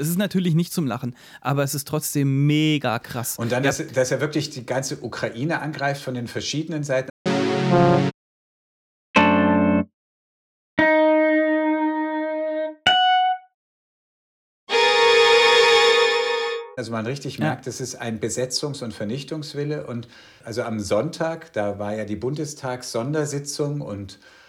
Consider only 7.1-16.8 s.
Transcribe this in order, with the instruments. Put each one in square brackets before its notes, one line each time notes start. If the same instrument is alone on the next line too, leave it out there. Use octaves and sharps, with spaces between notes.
[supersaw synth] A2 C#3 F#3
[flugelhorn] F3
[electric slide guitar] F#2 A3 D4 A4 C5
[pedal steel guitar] D#4
F#5
[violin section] G#4 A#4 B4 C#6 D#6 A6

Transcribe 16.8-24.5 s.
Also man richtig ja. merkt, es ist ein Besetzungs- und Vernichtungswille. Und also am Sonntag, da war ja die Bundestags-Sondersitzung und